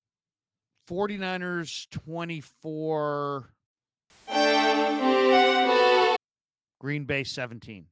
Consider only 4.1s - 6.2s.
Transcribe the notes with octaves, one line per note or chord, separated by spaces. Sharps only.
A3 D4 A4 G5
C4 G4
F#5
B3 F#4 A4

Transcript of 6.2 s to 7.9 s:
Green Bay 17